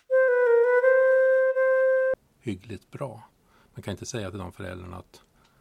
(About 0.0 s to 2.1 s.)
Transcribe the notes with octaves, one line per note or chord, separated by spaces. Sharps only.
C5
B4
A#4
B4
C5
C5